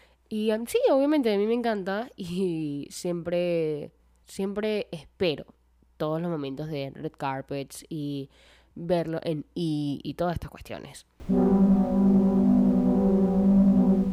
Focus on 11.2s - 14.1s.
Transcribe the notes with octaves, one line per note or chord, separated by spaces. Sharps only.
F#3 G3 B3